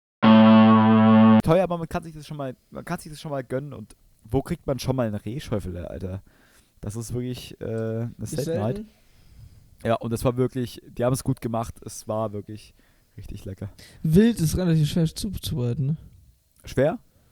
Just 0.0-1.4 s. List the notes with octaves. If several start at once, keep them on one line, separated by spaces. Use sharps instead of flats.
A2